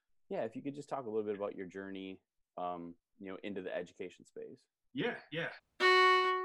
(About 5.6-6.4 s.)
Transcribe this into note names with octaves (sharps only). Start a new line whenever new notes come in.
F#4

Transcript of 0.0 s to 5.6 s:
yeah, if you could just talk a little bit about your journey, um, you know, into the education space. Yeah, yeah.